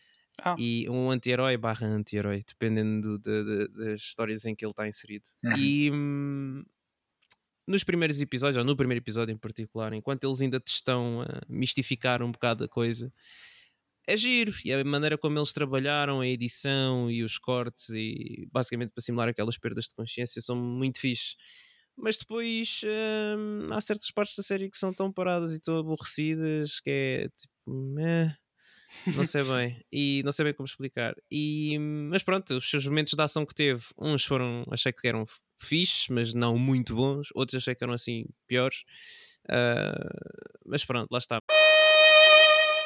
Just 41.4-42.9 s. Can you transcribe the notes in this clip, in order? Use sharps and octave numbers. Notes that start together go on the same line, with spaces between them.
D#5